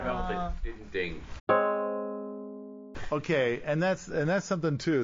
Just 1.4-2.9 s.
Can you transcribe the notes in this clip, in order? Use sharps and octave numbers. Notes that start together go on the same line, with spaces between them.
G#3 C4 C#5